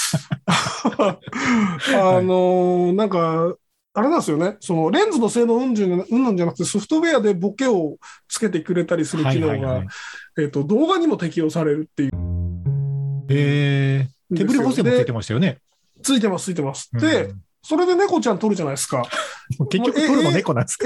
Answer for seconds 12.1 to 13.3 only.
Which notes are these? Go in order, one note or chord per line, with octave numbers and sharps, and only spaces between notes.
F2
C#3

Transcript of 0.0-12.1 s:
あのなんか、あれなんですよね。そのレンズの性能うんじゅんうんぬんじゃなくてソフトウェアでボケをつけてくれたりする機能がはいはいはい、えっと、動画にも適用されるっていう。